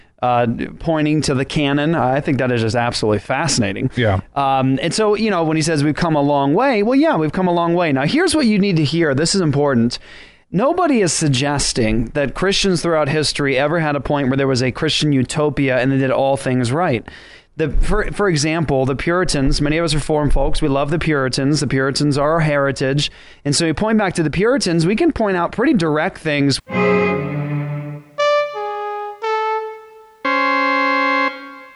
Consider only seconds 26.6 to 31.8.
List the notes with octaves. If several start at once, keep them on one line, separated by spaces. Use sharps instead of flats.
F#2 B2 F#3 G#4 C5 E5
D3
D5
G#4
A4
C#4 C5